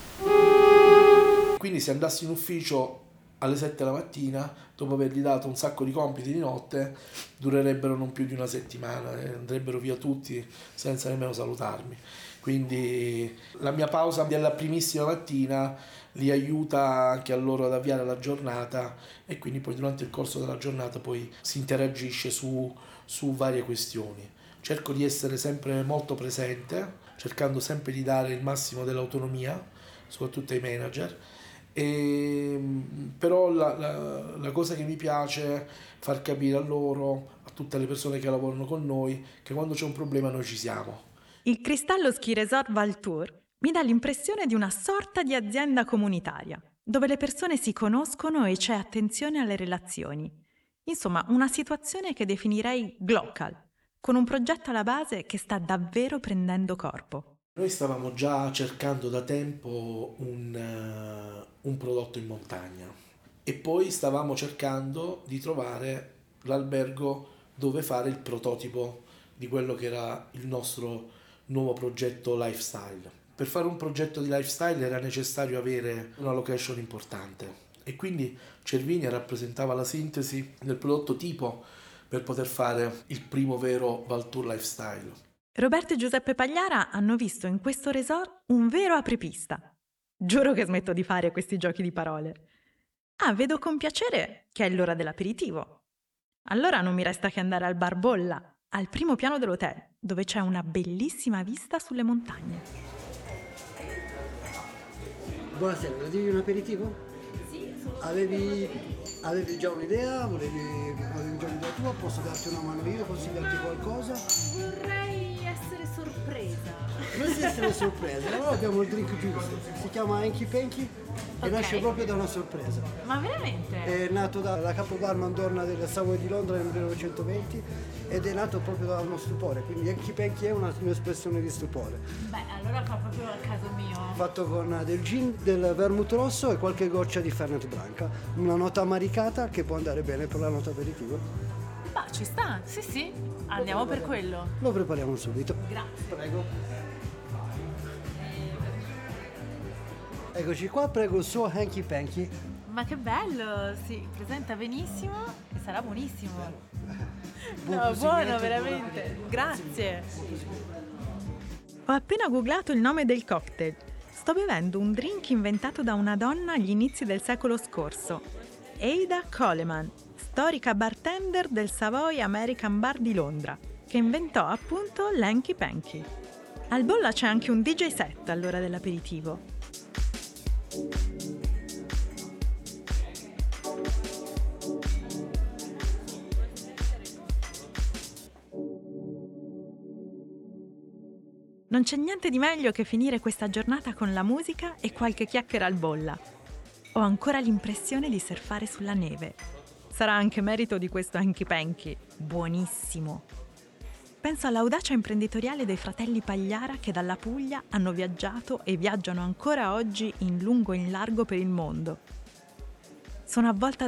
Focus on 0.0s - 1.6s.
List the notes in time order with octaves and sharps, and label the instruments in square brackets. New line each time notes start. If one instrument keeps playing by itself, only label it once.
[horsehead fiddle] G4 G#4